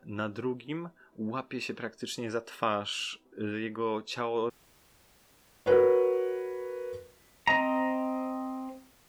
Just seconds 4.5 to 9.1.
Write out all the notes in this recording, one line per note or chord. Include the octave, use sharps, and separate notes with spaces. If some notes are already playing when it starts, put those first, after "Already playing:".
F#4 A#4 B4 C#5
C4 D#5 A#5